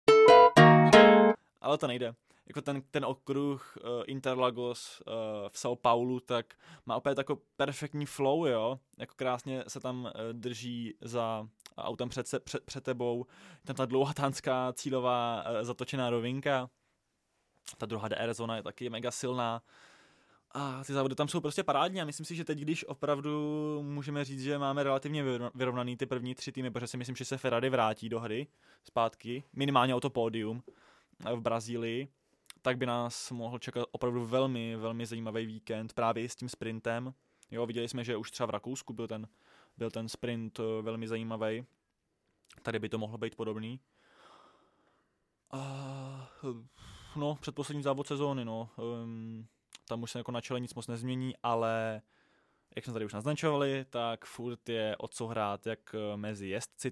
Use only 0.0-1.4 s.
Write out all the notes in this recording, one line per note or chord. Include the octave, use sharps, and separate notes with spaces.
A4
B4 F5
D#3 A#3 F#4
G#3 A#3 G#4 A4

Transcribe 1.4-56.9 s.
Ale to nejde. Jako ten, ten okruh uh, Interlagos uh, v São Paulo, tak má opět jako perfektní flow, jo. Jako krásně se tam uh, drží za autem před, se, před, před tebou. Tam ta dlouhatánská cílová uh, zatočená rovinka ta druhá DR zóna je taky mega silná. A ty závody tam jsou prostě parádní a myslím si, že teď, když opravdu můžeme říct, že máme relativně vyrovnaný ty první tři týmy, protože si myslím, že se Ferrari vrátí do hry zpátky, minimálně o to pódium v Brazílii, tak by nás mohl čekat opravdu velmi, velmi zajímavý víkend právě s tím sprintem. Jo, viděli jsme, že už třeba v Rakousku byl ten, byl ten sprint eh, velmi zajímavý. Tady by to mohlo být podobný. A no, předposlední závod sezóny, no. Um, tam už se jako na čele nic moc nezmění, ale jak jsme tady už naznačovali, tak furt je o co hrát jak eh, mezi jezdci,